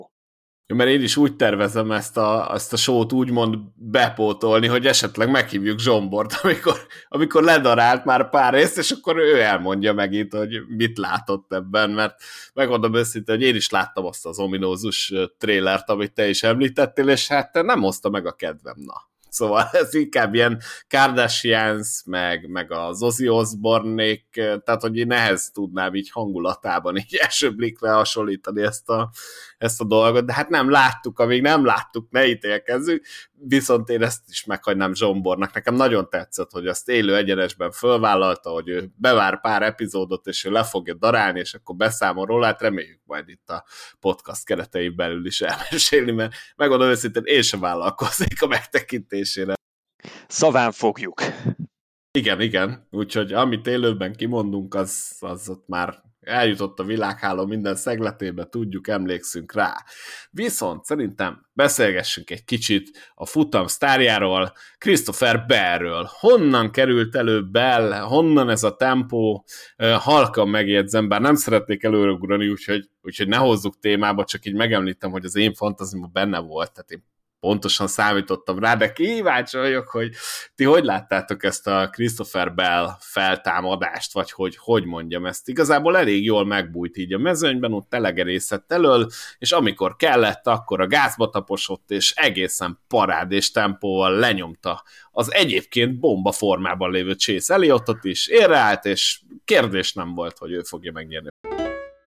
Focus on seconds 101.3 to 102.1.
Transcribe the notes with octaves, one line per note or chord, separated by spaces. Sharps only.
A4
G4
E4
C#5